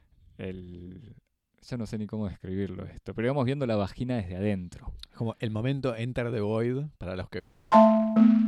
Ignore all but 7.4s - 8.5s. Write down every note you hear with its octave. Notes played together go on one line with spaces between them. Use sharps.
A3 E5 F5 A5 C6
A3 B3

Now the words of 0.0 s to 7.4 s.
el... Ya no sé ni cómo describirlo esto, pero íbamos viendo la vagina desde adentro. Como el momento Enter the Void, para los que